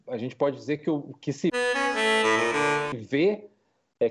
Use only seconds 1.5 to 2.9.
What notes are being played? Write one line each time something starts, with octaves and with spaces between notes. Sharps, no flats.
B3
C#4
A3
A2
A#2
D3